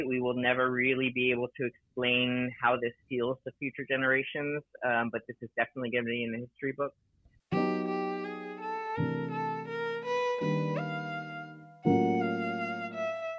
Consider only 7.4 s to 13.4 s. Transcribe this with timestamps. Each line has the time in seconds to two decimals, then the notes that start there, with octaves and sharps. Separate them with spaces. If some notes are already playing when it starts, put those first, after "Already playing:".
7.52 F#3 B3 D#4 G4
7.89 G4
8.24 G#4
8.61 A4
8.96 C3 E3 A3 D4 A#4
9.32 A4
9.68 A#4
10.05 B4
10.41 D#3 G3 A#3 D4 B4
10.77 F5
11.85 A2 F#3 A#3 C#4 F4 F#5
12.21 F5
12.94 E5